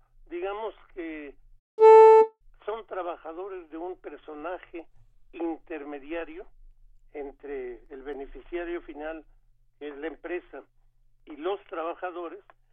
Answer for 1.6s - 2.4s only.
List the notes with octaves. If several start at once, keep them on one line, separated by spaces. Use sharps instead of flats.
A4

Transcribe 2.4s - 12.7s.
son trabajadores de un personaje intermediario entre el beneficiario final es la empresa, y los trabajadores,